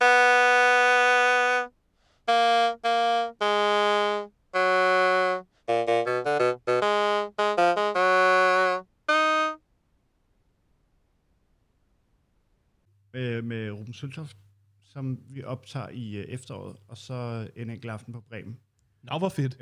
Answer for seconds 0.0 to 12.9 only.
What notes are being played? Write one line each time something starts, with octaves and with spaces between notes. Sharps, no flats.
B3
A#3
A#3
G#3
F#3
A#2
A#2
B2
D3
B2
B2
G#3
G#3
F3
G#3
F#3
D#4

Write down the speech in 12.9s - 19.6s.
øh, med Ruben Søltoft, som vi optager i øh, efteråret, og så en enkelt aften på Bremen Nå, hvor fedt.